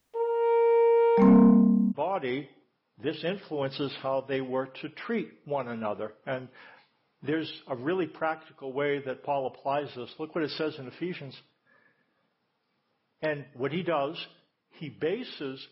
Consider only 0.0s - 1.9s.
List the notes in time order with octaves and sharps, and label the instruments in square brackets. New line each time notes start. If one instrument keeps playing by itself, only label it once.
[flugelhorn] A#4
[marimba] G3 A#3 C4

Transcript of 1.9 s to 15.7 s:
body, this influences how they were to treat one another. And there's a really practical way that Paul applies this. Look what it says in Ephesians. And what he does, he bases